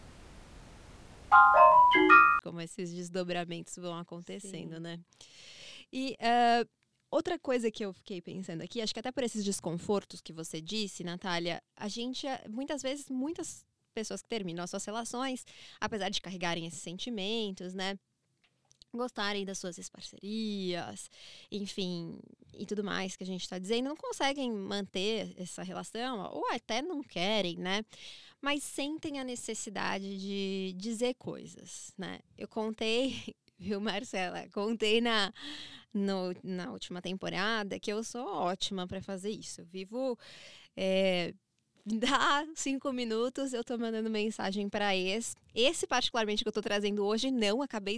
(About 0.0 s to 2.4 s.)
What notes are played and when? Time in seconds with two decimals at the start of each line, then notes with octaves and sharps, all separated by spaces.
1.32 G5 G#5 C6 D#6 F6
1.54 D5 D#5 F5 A#5 C6
1.72 B5
1.91 D#4 F#4 G#6 C7 F#7 G7
2.09 D6 D#6 F6 A#6 D#7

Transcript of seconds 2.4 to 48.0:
como esses desdobramentos vão acontecendo, Sim. né? E uh, outra coisa que eu fiquei pensando aqui, acho que até por esses desconfortos que você disse, Natália, a gente, muitas vezes, muitas pessoas que terminam as suas relações, apesar de carregarem esses sentimentos, né? Gostarem das suas parcerias, enfim, e tudo mais que a gente está dizendo, não conseguem manter essa relação, ou até não querem, né? Mas sentem a necessidade de dizer coisas, né? Eu contei viu, Marcela? Contei na, no, na última temporada que eu sou ótima para fazer isso. Eu vivo é, dá cinco minutos, eu tô mandando mensagem para ex. Esse, particularmente, que eu tô trazendo hoje, não. Acabei